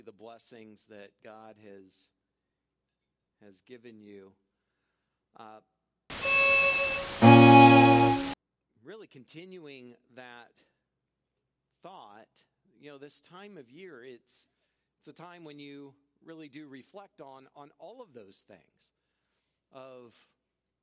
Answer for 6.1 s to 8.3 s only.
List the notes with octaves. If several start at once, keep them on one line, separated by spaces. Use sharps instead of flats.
C#5 E7
A#2 C#4 G#5